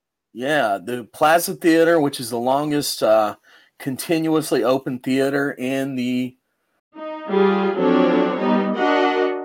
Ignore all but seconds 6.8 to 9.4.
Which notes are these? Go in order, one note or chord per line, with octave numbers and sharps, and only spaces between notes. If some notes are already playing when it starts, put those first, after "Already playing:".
D#4
G3 F4 G#4
F3 F#3 C4 D4 A4 C#5
G3 B3 D#4
D4 F#4 A#4 D#5 F#5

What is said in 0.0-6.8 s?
Yeah, the Plaza Theater, which is the longest uh, continuously open theater in the